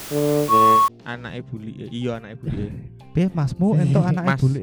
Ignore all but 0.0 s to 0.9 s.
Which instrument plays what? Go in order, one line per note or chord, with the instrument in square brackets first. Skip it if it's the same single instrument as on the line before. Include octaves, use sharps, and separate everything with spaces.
[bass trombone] D3
[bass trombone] A2 [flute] C#6